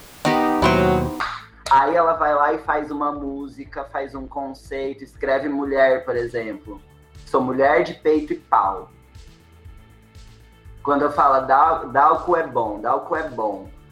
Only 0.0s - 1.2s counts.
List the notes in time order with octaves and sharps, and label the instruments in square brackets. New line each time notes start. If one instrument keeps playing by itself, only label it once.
[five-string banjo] D#3 [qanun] B3 D#4 G4
[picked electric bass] D#2 B2 [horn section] F#3 [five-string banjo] E4 C5 G5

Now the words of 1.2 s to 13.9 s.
Aí ela vai lá e faz uma música, faz um conceito, escreve mulher, por exemplo. Sou mulher de peito e pau. Quando eu falo dá, o cu é bom, dá o cu é bom.